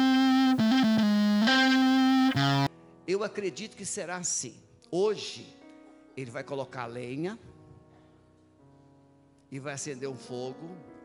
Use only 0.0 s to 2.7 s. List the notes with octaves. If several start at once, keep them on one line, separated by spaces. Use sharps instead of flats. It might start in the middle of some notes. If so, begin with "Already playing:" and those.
Already playing: C4
A3
C4
A3
A3
G#3
A3
C4
C#3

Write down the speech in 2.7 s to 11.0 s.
Eu acredito que será assim. Hoje, ele vai colocar lenha e vai acender um fogo.